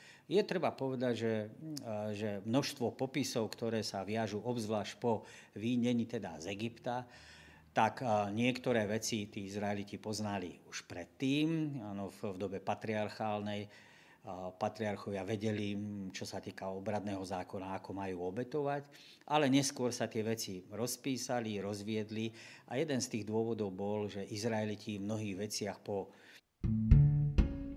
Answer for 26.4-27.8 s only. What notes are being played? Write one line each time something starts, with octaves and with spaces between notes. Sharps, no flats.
A2
D3
C#4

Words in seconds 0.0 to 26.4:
Je treba povedať, že, že množstvo popisov, ktoré sa viažú obzvlášť po výnení teda z Egypta, tak niektoré veci tí Izraeliti poznali už predtým, ano, v, v dobe patriarchálnej. Patriarchovia vedeli, čo sa týka obradného zákona, ako majú obetovať, ale neskôr sa tie veci rozpísali, rozviedli a jeden z tých dôvodov bol, že Izraeliti v mnohých veciach po